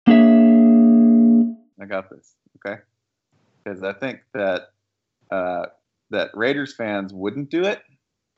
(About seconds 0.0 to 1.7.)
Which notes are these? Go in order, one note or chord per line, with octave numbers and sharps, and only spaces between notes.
A#3 D4 G#4 C#5 E5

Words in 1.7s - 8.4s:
I got this. Okay. Because I think that uh, that Raiders fans wouldn't do it